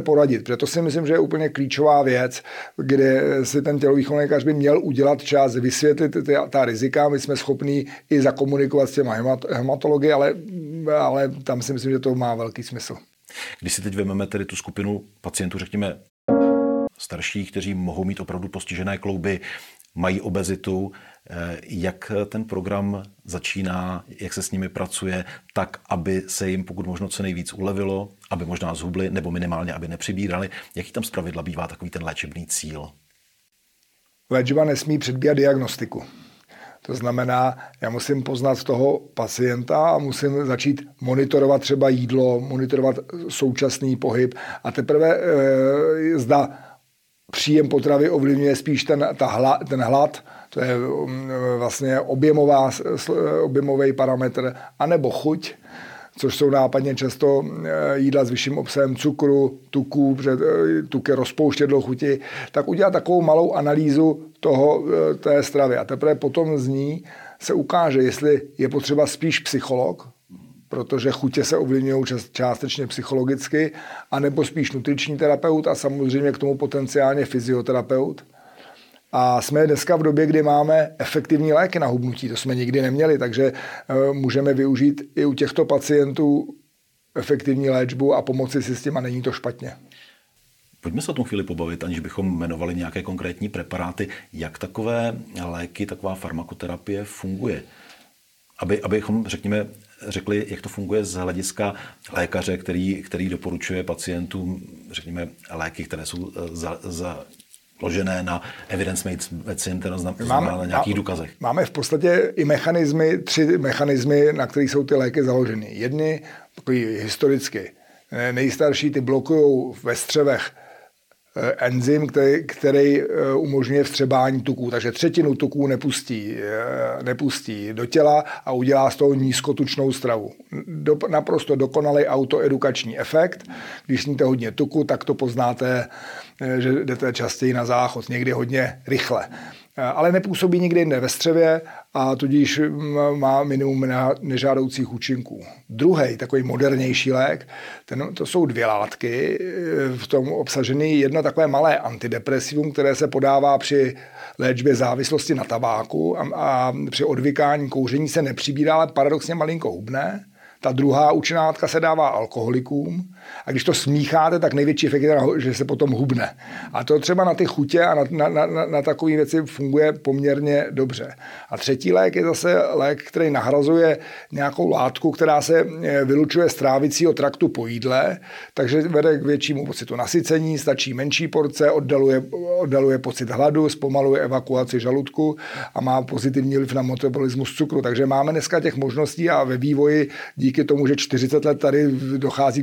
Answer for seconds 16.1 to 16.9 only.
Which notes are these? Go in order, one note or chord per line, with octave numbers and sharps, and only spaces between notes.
A#3 C#4